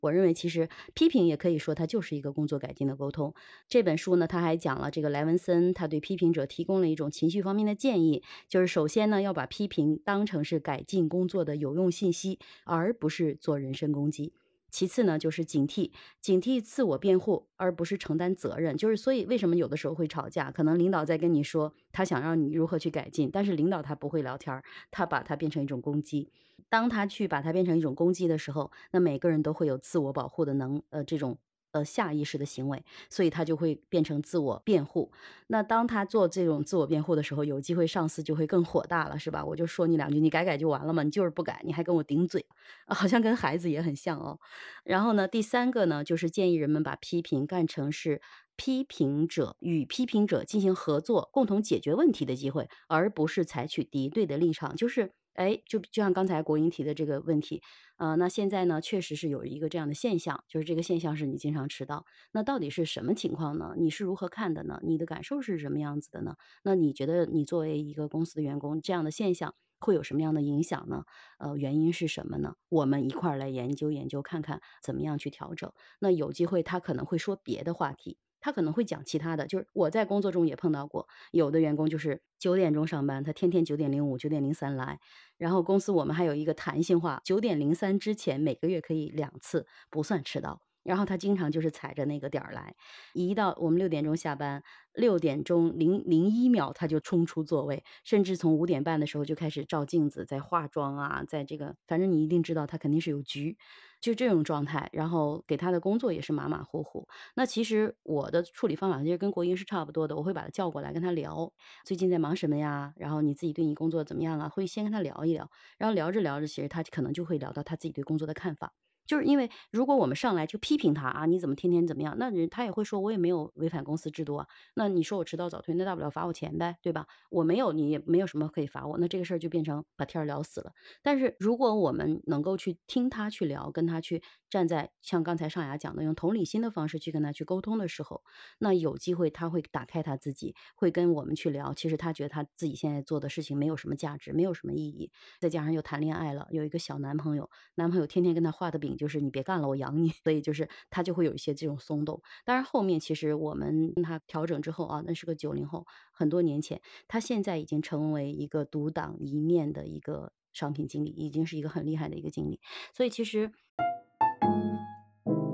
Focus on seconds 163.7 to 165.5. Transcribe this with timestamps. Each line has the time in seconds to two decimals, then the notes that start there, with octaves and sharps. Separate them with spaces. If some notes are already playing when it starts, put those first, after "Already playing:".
163.79 F5
164.21 A5
164.42 G#2 F3 A3 G#5
165.26 C3 D#3 G#3 C4 E4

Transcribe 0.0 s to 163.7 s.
我认为其实批评也可以说它就是一个工作改进的沟通。这本书呢，他还讲了这个莱文森，他对批评者提供了一种情绪方面的建议，就是首先呢要把批评当成是改进工作的有用信息，而不是做人身攻攻击。其次呢，就是警惕，警惕自我辩护，而不是承担责任。就是所以，为什么有的时候会吵架？可能领导在跟你说，他想让你如何去改进，但是领导他不会聊天，他把它变成一种攻击。当他去把它变成一种攻击的时候，那每个人都会有自我保护的能，呃，这种。呃，下意识的行为，所以他就会变成自我辩护。那当他做这种自我辩护的时候，有机会上司就会更火大了，是吧？我就说你两句，你改改就完了嘛，你就是不改，你还跟我顶嘴，好像跟孩子也很像哦。然后呢，第三个呢，就是建议人们把批评干成是批评者与批评者进行合作、共同解决问题的机会，而不是采取敌对的立场，就是。哎，就就像刚才国英提的这个问题，呃，那现在呢，确实是有一个这样的现象，就是这个现象是你经常迟到，那到底是什么情况呢？你是如何看的呢？你的感受是什么样子的呢？那你觉得你作为一个公司的员工，这样的现象会有什么样的影响呢？呃，原因是什么呢？我们一块儿来研究研究，看看怎么样去调整。那有机会他可能会说别的话题。他可能会讲其他的，就是我在工作中也碰到过，有的员工就是九点钟上班，他天天九点零五、九点零三来，然后公司我们还有一个弹性化，九点零三之前每个月可以两次，不算迟到。然后他经常就是踩着那个点儿来，一到我们六点钟下班，六点钟零零一秒他就冲出座位，甚至从五点半的时候就开始照镜子，在化妆啊，在这个反正你一定知道他肯定是有局，就这种状态。然后给他的工作也是马马虎虎。那其实我的处理方法其实跟国英是差不多的，我会把他叫过来跟他聊，最近在忙什么呀？然后你自己对你工作怎么样啊？会先跟他聊一聊，然后聊着聊着，其实他可能就会聊到他自己对工作的看法。就是因为如果我们上来就批评他啊，你怎么天天怎么样？那人他也会说，我也没有违反公司制度啊。那你说我迟到早退，那大不了罚我钱呗，对吧？我没有，你也没有什么可以罚我。那这个事儿就变成把天儿聊死了。但是如果我们能够去听他去聊，跟他去站在像刚才上雅讲的，用同理心的方式去跟他去沟通的时候，那有机会他会打开他自己，会跟我们去聊。其实他觉得他自己现在做的事情没有什么价值，没有什么意义。再加上又谈恋爱了，有一个小男朋友，男朋友天天跟他画的饼。就是你别干了，我养你， 所以就是他就会有一些这种松动。当然后面其实我们跟他调整之后啊，那是个九零后，很多年前，他现在已经成为一个独当一面的一个商品经理，已经是一个很厉害的一个经理。所以其实